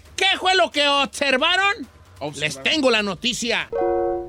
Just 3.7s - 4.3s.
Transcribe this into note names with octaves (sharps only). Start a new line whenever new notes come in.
F4 A#4 C#5 F#5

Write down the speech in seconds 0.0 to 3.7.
¿Qué fue lo que observaron? Les tengo la noticia.